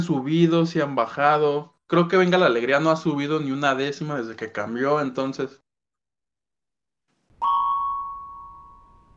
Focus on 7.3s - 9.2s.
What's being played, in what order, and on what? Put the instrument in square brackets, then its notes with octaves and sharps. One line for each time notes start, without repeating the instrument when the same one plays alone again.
[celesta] A#5 B5 C#6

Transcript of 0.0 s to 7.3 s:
subido, si han bajado. Creo que Venga la Alegría no ha subido ni una décima desde que cambió, entonces.